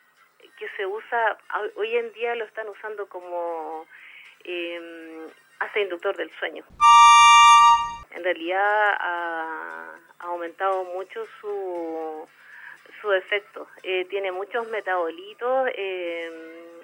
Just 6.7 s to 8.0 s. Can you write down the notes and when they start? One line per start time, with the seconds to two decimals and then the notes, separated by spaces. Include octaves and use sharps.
6.82 A#5 D6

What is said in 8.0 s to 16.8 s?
En realidad ha, aumentado mucho su, su efecto. Eh, tiene muchos metabolitos. Eh,